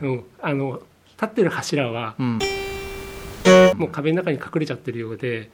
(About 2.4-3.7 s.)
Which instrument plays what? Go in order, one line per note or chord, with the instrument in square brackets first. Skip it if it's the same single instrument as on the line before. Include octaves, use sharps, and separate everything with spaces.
[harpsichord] G4
[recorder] F#3 [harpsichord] A#4 C#5 F#5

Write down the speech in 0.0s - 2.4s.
うん、あの立ってる柱はうん。